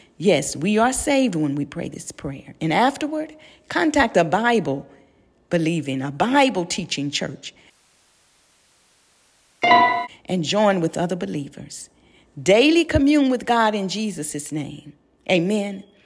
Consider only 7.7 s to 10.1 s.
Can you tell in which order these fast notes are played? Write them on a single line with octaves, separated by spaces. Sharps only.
F5 F#5 B5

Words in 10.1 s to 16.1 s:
and join with other believers. Daily commune with God in Jesus' name. Amen.